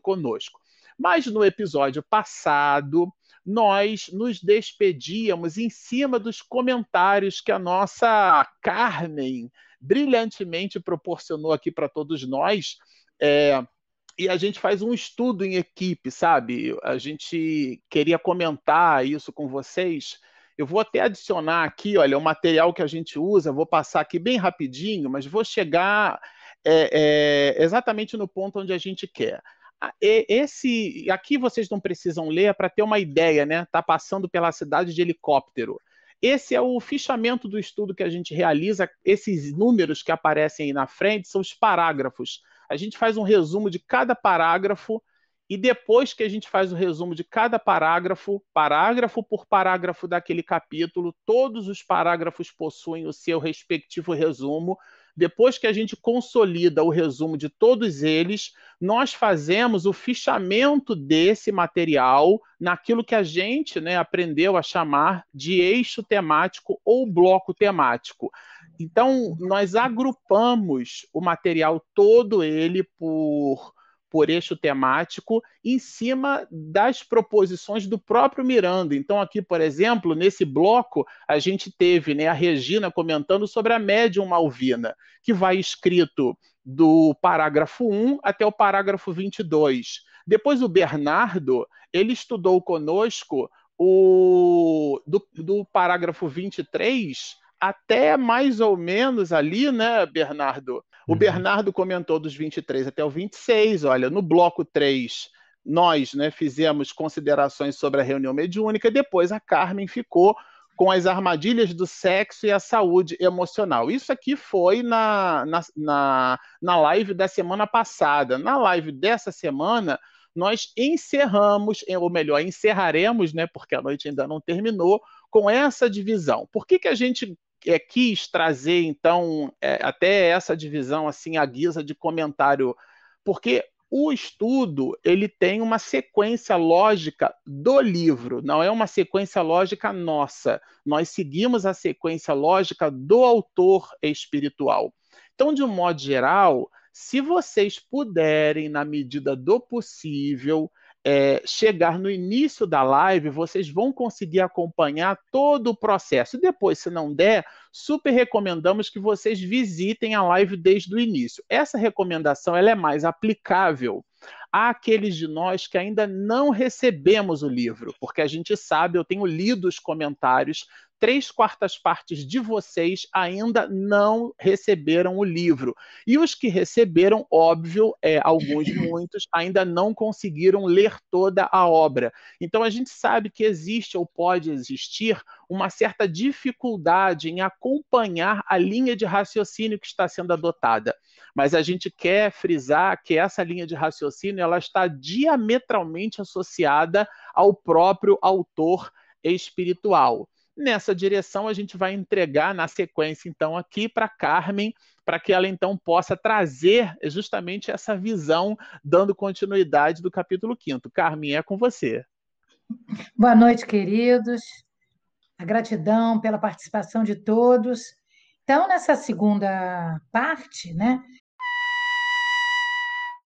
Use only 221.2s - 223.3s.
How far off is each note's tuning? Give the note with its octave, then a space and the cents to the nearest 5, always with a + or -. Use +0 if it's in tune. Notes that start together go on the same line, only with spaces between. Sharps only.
B5 -20